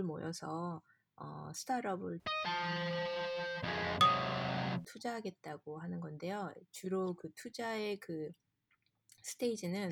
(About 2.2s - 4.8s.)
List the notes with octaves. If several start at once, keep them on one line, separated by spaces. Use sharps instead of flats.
D#5
C5 A5
F2 G#3
C3 F#3 D#6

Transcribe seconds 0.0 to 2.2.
모여서 어, 스타트업을